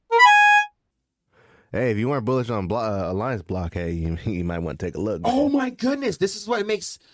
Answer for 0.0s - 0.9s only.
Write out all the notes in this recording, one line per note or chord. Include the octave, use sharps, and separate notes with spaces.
A#4
B5
G#5